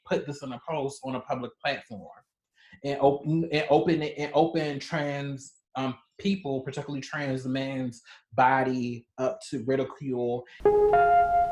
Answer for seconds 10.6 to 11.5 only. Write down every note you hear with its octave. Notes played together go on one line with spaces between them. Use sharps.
G#4
F5